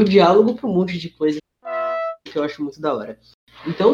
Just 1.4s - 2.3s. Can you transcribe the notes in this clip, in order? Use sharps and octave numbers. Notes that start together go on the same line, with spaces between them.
B3 F4 E5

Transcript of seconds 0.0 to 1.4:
diálogo para um monte de coisa